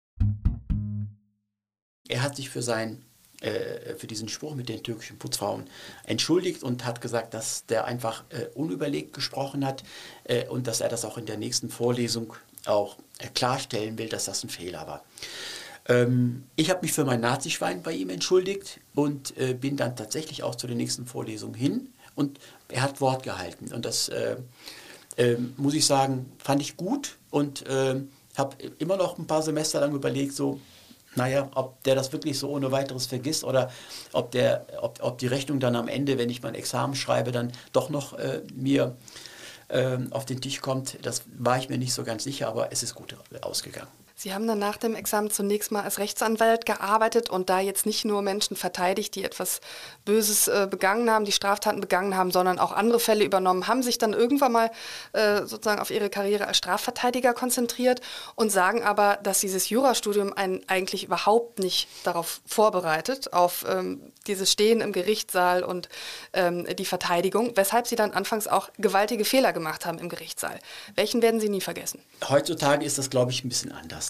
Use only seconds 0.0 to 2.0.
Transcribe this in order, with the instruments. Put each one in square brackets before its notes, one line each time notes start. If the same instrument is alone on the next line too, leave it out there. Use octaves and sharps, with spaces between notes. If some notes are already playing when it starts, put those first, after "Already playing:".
[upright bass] G#2
A#2
G#2